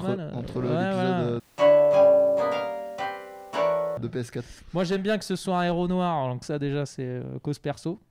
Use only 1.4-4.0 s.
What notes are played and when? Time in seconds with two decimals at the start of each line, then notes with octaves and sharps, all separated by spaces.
1.58 D3 E4 F#4 C#5
1.91 A2 C#3 G3 G#5
2.37 B2 A#3 B3
2.51 A#4 F5
2.98 C4 G4 B4
3.53 E3 A3 F#4 A#4 C#5 D5